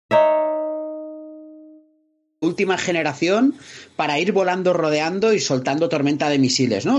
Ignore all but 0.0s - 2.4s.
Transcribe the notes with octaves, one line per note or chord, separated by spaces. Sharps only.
D#4 C#5 E5